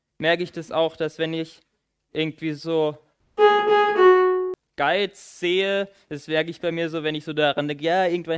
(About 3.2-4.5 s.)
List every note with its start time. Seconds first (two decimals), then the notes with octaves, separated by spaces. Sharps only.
3.39 G#4
3.68 G#4
3.97 F#4